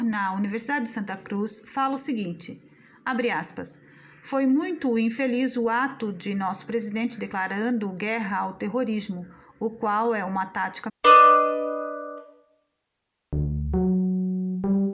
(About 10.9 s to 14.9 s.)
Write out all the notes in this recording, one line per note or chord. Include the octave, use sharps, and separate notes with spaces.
D4 B4 D#5
D2
F#3
G3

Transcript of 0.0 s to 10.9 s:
na Universidade de Santa Cruz, fala o seguinte: abre aspas. Foi muito infeliz o ato de nosso presidente declarando guerra ao terrorismo, o qual é uma tática